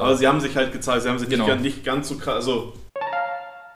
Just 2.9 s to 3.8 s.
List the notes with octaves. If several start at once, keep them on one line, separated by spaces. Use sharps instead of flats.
C#5
A5
A#5
F5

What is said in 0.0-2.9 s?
Aber sie haben sich halt gezeigt, sie haben sich Genau. nicht, ganz- nicht ganz so krass, also